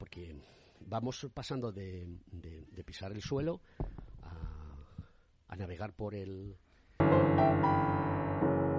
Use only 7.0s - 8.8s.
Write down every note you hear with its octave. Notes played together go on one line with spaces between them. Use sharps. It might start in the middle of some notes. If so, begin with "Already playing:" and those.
Already playing: G1 F#2 E3
C5
E5 G5
G5 B5
F#1 F#2 E3